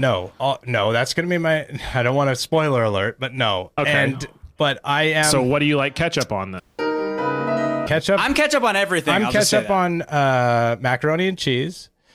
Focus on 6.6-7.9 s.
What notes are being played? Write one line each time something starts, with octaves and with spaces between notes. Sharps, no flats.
D#4 A#4
G3
C#3 B4
A#3
E5
D#4 D#5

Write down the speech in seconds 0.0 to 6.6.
No, uh, no, that's gonna be my. I don't want a spoiler alert, but no. Okay. And but I am So what do you like ketchup on then?